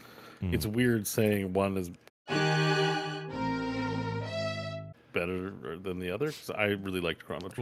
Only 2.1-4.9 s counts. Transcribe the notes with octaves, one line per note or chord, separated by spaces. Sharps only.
D#3 G4 G#5 F#6
A1 C4 A#4
G#1 E5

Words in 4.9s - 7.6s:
better than the other because I really liked Chrono Trigger.